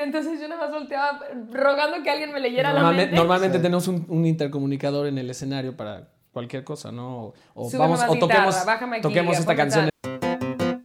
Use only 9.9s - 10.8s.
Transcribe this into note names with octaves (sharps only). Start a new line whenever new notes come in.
C3
F3 B3
C3
F3 B3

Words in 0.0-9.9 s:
entonces yo nada más volteaba rogando que alguien me leyera la Normalmente, mente. normalmente tenemos un, un intercomunicador en el escenario para cualquier cosa, ¿no? O, vamos, o toquemos, aquí, toquemos esta canción tal.